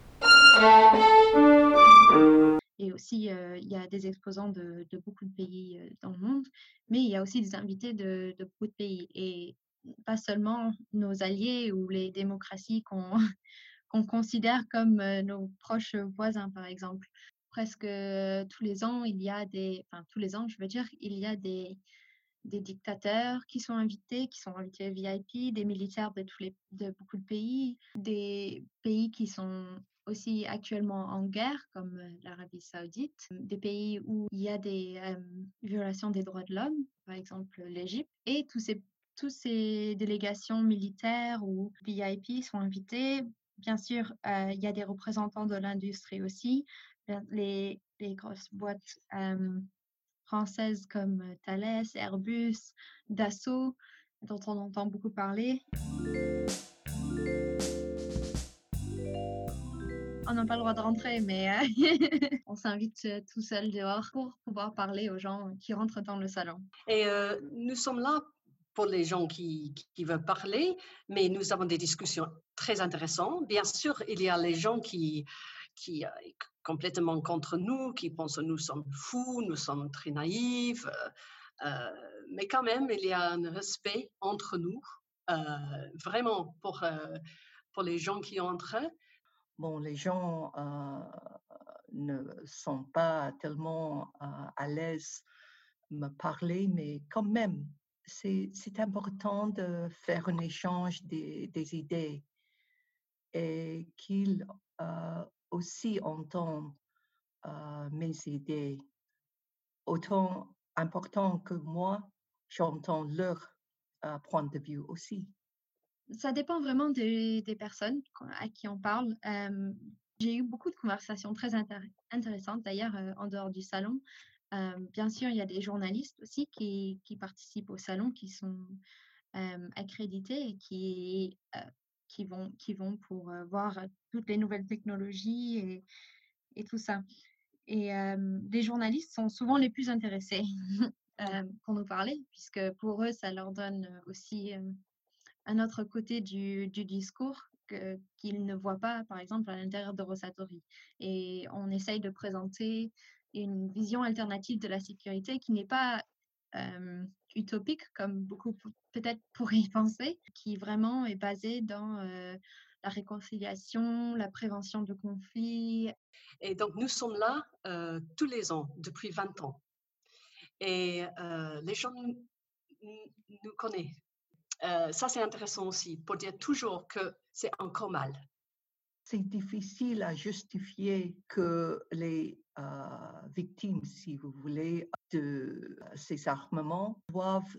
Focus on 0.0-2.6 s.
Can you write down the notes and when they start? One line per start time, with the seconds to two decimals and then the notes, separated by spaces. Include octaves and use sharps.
0.25 F6
0.59 A3
0.96 A4
1.34 D4
1.78 D6
2.12 D#3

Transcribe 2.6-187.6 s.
Et aussi, il y a des exposants de, beaucoup de pays dans le monde, mais il y a aussi des invités de, beaucoup de pays. Et pas seulement nos alliés ou les démocraties qu'on considère comme nos proches voisins, par exemple. Presque tous les ans, il y a des, enfin tous les ans, je veux dire, il y a des, des dictateurs qui sont invités, qui sont invités VIP, des militaires de, tous les, de beaucoup de pays, des pays qui sont aussi actuellement en guerre, comme euh, l'Arabie saoudite, des pays où il y a des euh, violations des droits de l'homme, par exemple l'Égypte, et tous ces, tous ces délégations militaires ou VIP sont invités. Bien sûr, euh, il y a des représentants de l'industrie aussi, les, les grosses boîtes françaises comme euh, Thales, Airbus, Dassault, dont on entend beaucoup parler. On n'a pas le droit de rentrer, mais euh, on s'invite euh, tout seul dehors pour pouvoir parler aux gens qui rentrent dans le salon. Et nous sommes là pour les gens qui, qui veulent parler, mais nous avons des discussions très intéressantes. Bien sûr, il y a les gens qui, qui complètement contre nous, qui pensent que nous sommes fous, nous sommes très naïfs, euh, euh, mais quand même, il y a un respect entre nous, euh, vraiment pour, pour les gens qui entrent. Bon, les gens ne sont pas tellement à l'aise me parler, mais quand même, c'est important de faire un échange des, des idées et qu'ils euh, aussi entendent euh, mes idées. Autant important que moi, j'entends leur euh, point de vue aussi. Ça dépend vraiment des, personnes à qui on parle. J'ai eu beaucoup de conversations très intér- intéressantes d'ailleurs euh, en dehors du salon. Bien sûr, il y a des journalistes aussi qui, qui participent au salon, qui sont accrédités et qui, euh, qui, vont, qui vont pour euh, voir toutes les nouvelles technologies et, et tout ça. Et euh, les journalistes sont souvent les plus intéressés euh, pour nous parler, puisque pour eux, ça leur donne aussi euh, un autre côté du, du discours qu'ils ne voient pas, par exemple, à l'intérieur de Rosatori. Et on essaye de présenter une vision alternative de la sécurité qui n'est pas euh, utopique, comme beaucoup peut-être pourraient y penser, qui vraiment est basé dans euh, la réconciliation, la prévention de conflits. Et donc, nous sommes là tous les ans, depuis 20 ans. Et les gens nous, nous connaissent. ça, c'est intéressant aussi, pour dire toujours que c'est encore mal c'est difficile à justifier que les euh, victimes, si vous voulez, de ces armements doivent